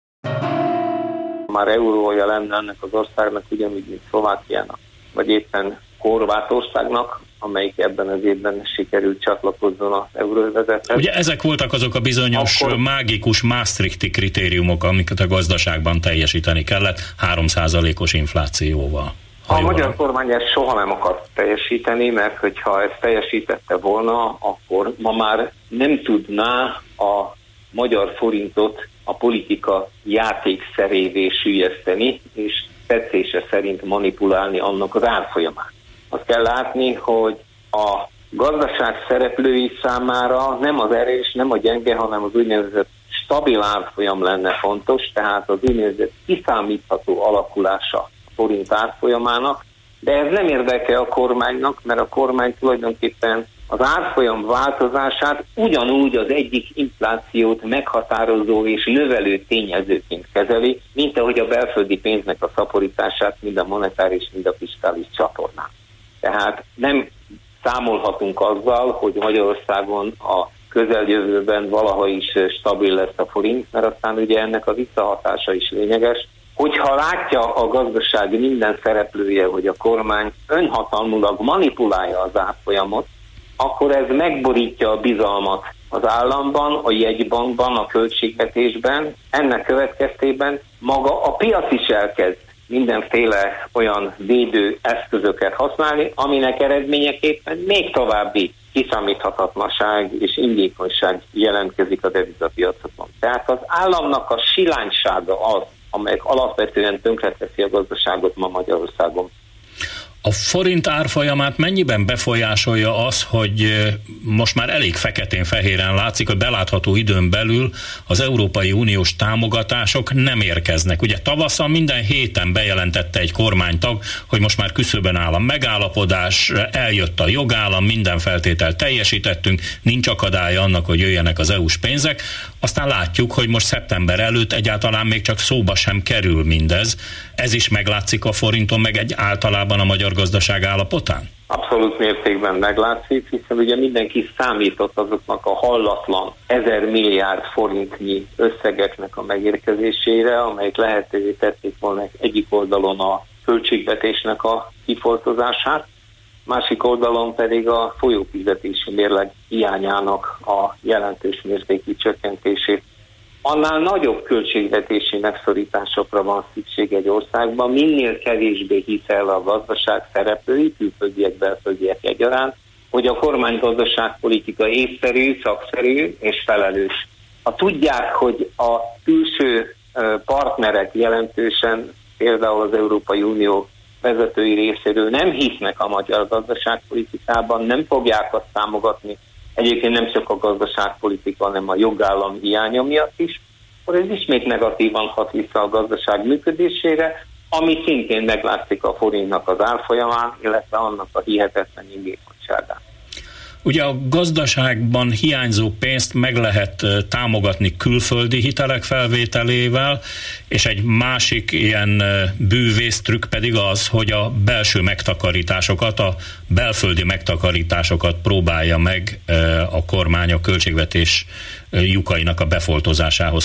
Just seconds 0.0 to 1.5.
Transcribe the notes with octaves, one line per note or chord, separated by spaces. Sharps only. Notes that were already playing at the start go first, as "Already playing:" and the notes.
A#2 C#3 D#5
A#3 D4 E4 F4 E5 F5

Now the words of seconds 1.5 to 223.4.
már eurója lenne ennek az országnak, ugyanúgy, mint Szlovákiának, vagy éppen Horvátországnak, amelyik ebben az évben sikerült csatlakozzon az euróvezethez. Ugye ezek voltak azok a bizonyos Akkor... mágikus Maastrichti kritériumok, amiket a gazdaságban teljesíteni kellett 3%-os inflációval. A magyar kormány ezt soha nem akart teljesíteni, mert hogyha ezt teljesítette volna, akkor ma már nem tudná a magyar forintot a politika játékszerévé sülyezteni, és tetszése szerint manipulálni annak az árfolyamát. Azt kell látni, hogy a gazdaság szereplői számára nem az erős, nem a gyenge, hanem az úgynevezett stabil árfolyam lenne fontos, tehát az úgynevezett kiszámítható alakulása forint árfolyamának, de ez nem érdeke a kormánynak, mert a kormány tulajdonképpen az árfolyam változását ugyanúgy az egyik inflációt meghatározó és növelő tényezőként kezeli, mint ahogy a belföldi pénznek a szaporítását mind a monetáris, mind a fiskális csatornán. Tehát nem számolhatunk azzal, hogy Magyarországon a közeljövőben valaha is stabil lesz a forint, mert aztán ugye ennek a visszahatása is lényeges, hogyha látja a gazdaság minden szereplője, hogy a kormány önhatalmulag manipulálja az árfolyamot, akkor ez megborítja a bizalmat az államban, a jegybankban, a költségvetésben. Ennek következtében maga a piac is elkezd mindenféle olyan védő eszközöket használni, aminek eredményeképpen még további kiszámíthatatlanság és indékonyság jelentkezik a devizapiacokon. Tehát az államnak a silánysága az, amelyek alapvetően tönkreteszi a gazdaságot ma Magyarországon. A forint árfolyamát mennyiben befolyásolja az, hogy most már elég feketén-fehéren látszik, hogy belátható időn belül az Európai Uniós támogatások nem érkeznek. Ugye tavasszal minden héten bejelentette egy kormánytag, hogy most már küszöben áll a megállapodás, eljött a jogállam, minden feltételt teljesítettünk, nincs akadálya annak, hogy jöjjenek az EU-s pénzek. Aztán látjuk, hogy most szeptember előtt egyáltalán még csak szóba sem kerül mindez. Ez is meglátszik a forinton, meg egy általában a magyar gazdaság állapotán? Abszolút mértékben meglátszik, hiszen ugye mindenki számított azoknak a hallatlan ezer milliárd forintnyi összegeknek a megérkezésére, amelyek lehetővé tették volna egyik oldalon a költségvetésnek a kifoltozását, másik oldalon pedig a folyófizetési mérleg hiányának a jelentős mértékű csökkentését annál nagyobb költségvetési megszorításokra van szükség egy országban, minél kevésbé hisz el a gazdaság szereplői, külföldiek, belföldiek egyaránt, hogy a kormány gazdaságpolitika észszerű, szakszerű és felelős. Ha tudják, hogy a külső partnerek jelentősen, például az Európai Unió vezetői részéről nem hisznek a magyar gazdaságpolitikában, nem fogják azt támogatni, egyébként nem csak a gazdaságpolitika, hanem a jogállam hiánya miatt is, akkor ez ismét negatívan hat vissza a gazdaság működésére, ami szintén meglátszik a forintnak az árfolyamán, illetve annak a hihetetlen ingékonyságán. Ugye a gazdaságban hiányzó pénzt meg lehet támogatni külföldi hitelek felvételével, és egy másik ilyen bűvésztrükk pedig az, hogy a belső megtakarításokat, a belföldi megtakarításokat próbálja meg a kormány a költségvetés lyukainak a befoltozásához